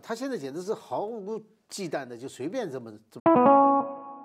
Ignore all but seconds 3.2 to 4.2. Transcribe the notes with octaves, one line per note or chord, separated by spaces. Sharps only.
E4
B3
C#4